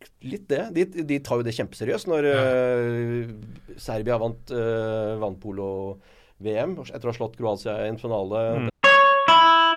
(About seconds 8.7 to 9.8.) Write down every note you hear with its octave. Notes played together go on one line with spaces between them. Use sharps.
C#5
E4